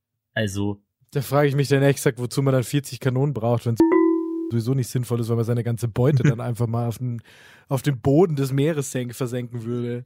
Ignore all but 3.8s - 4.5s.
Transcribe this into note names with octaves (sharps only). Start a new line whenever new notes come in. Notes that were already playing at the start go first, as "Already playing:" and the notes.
Already playing: E4
F#4